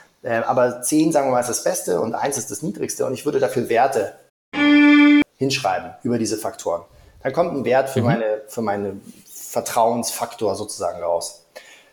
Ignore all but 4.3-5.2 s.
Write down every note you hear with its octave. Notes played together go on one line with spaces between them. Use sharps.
D4